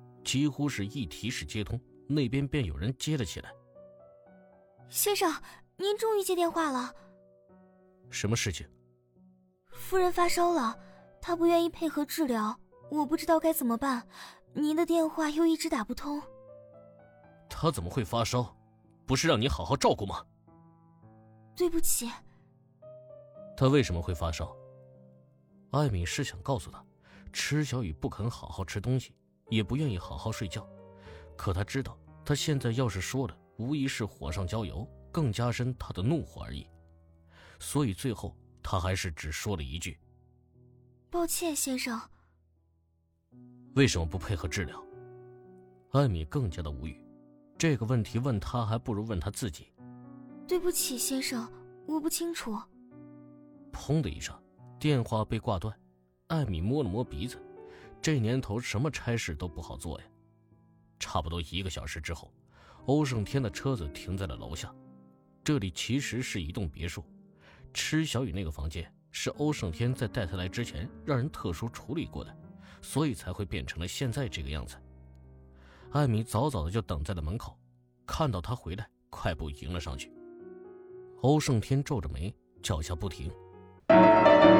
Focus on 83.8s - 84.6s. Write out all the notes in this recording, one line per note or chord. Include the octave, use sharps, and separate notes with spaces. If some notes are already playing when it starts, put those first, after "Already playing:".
B1 A2 F#3 E5
E5
E5
D5
E5
A2 F#3 D5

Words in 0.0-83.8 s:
几乎是一提示接通，那边便有人接了起来。先生，您终于接电话了。什么事情？夫人发烧了，她不愿意配合治疗，我不知道该怎么办。您的电话又一直打不通。她怎么会发烧？不是让你好好照顾吗？对不起。她为什么会发烧？艾米是想告诉他，池小雨不肯好好吃东西，也不愿意好好睡觉。可他知道，他现在要是说了，无疑是火上浇油，更加深他的怒火而已。所以最后他还是只说了一句：“抱歉，先生。”为什么不配合治疗？艾米更加的无语。这个问题问他，还不如问他自己。对不起，先生，我不清楚。砰的一声，电话被挂断。艾米摸了摸鼻子，这年头什么差事都不好做呀。差不多一个小时之后，欧胜天的车子停在了楼下。这里其实是一栋别墅，池小雨那个房间是欧胜天在带他来之前让人特殊处理过的，所以才会变成了现在这个样子。艾米早早的就等在了门口，看到他回来，快步迎了上去。欧胜天皱着眉，脚下不停。